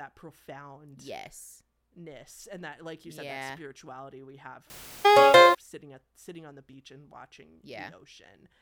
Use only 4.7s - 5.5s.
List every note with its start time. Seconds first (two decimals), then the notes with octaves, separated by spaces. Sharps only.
5.05 G#4
5.16 C#4
5.34 F4 C5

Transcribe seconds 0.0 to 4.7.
that profound Yes. ness and that like you said Yeah. that spirituality we have